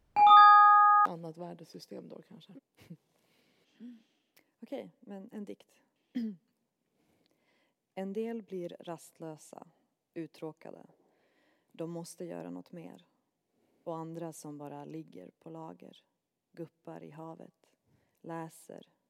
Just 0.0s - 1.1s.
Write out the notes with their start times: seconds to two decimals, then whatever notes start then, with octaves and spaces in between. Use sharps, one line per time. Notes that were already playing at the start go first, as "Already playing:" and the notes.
0.16 G#5
0.27 D#6
0.37 G#6